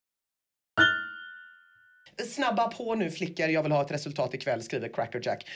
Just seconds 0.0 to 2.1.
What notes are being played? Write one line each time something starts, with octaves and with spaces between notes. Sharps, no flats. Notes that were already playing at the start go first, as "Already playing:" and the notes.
F6 F#6 A6 G7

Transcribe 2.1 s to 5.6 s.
Snabba på nu flickor, jag vill ha ett resultat ikväll, skriver Crackerjack.